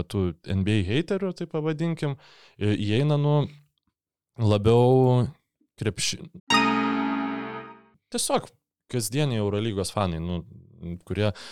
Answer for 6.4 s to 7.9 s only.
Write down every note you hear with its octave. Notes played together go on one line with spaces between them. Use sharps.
C2 A3 C#4 A#5 D#6